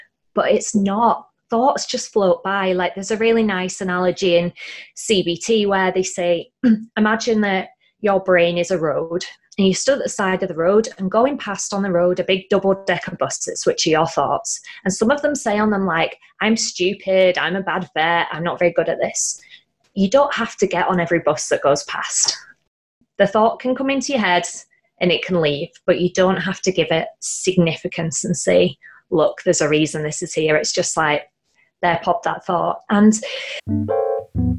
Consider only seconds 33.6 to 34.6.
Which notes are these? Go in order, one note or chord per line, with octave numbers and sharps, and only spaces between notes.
G2 A3 D4
A4 A#4 C5 C#5 F5 G5
D#2 G#2 F3 B3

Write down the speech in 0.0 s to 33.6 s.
But it's not thoughts just float by. Like there's a really nice analogy in cbt where they say imagine that your brain is a road and you stood at the side of the road and going past on the road a big double decker buses which are your thoughts. And some of them say on them like i'm stupid i'm a bad vet i'm not very good at this. You don't have to get on every bus that goes past. The thought can come into your head and it can leave but you don't have to give it significance and say look, there's a reason this is here. It's just like, there popped that thought. And